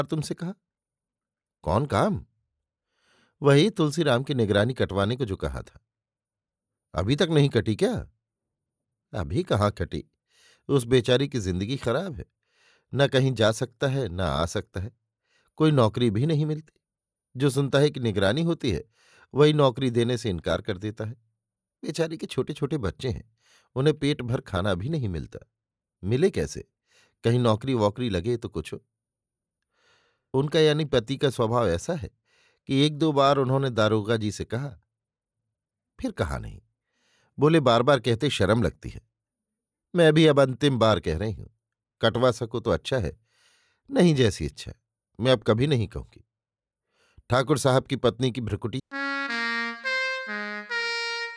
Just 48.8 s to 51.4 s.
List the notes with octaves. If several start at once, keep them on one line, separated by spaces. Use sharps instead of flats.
C#4
A#3
C5
G#3
A#4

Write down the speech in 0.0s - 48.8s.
तुमसे कहा? कौन काम? वही तुलसीराम की निगरानी कटवाने को जो कहा था। अभी तक नहीं कटी क्या? अभी कहाँ कटी? उस बेचारी की ज़िंदगी खराब है। न कहीं जा सकता है, न आ सकता है। कोई नौकरी भी नहीं मिलती। जो सुनता है कि निगरानी होती है, वही नौकरी देने से इनकार कर देता है। बेचारी के छोटे छोटे बच्चे हैं, उन्हें पेट भर खाना भी नहीं मिलता। मिले कैसे? कहीं नौकरी वोकरी लगे तो कुछ हो। उनका यानी पति का स्वभाव ऐसा है कि एक दो बार उन्होंने दारोगा जी से कहा, फिर कहा नहीं। बोले बार बार कहते शर्म लगती है। मैं भी अब अंतिम बार कह रही हूँ। कटवा सको तो अच्छा है, नहीं जैसी इच्छा मैं अब कभी नहीं कहूँगी। ठाकुर साहब की पत्नी की भ्रकुटी